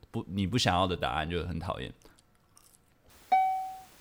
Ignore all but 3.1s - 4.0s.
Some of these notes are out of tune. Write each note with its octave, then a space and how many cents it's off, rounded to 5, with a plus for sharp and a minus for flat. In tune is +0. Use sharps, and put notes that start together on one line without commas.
F#5 +40